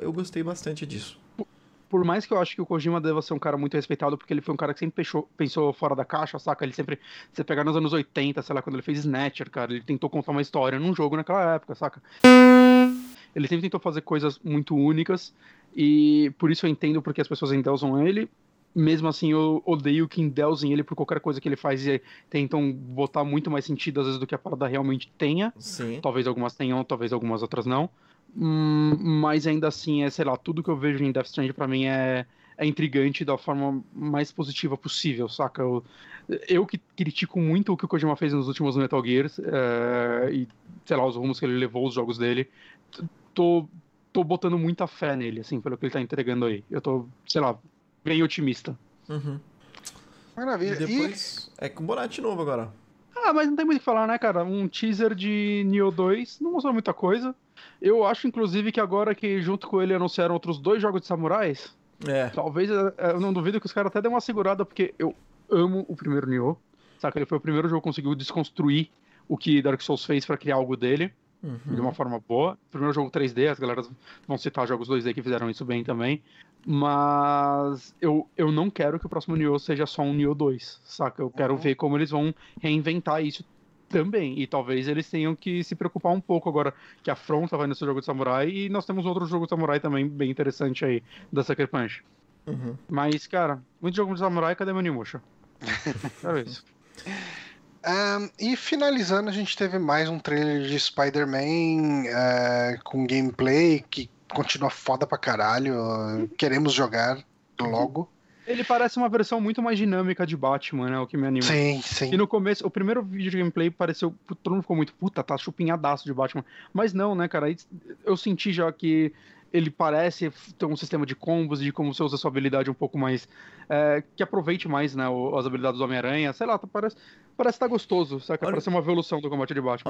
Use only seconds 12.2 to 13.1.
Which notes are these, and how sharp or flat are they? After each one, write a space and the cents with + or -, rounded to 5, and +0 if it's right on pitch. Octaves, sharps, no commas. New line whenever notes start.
B3 +30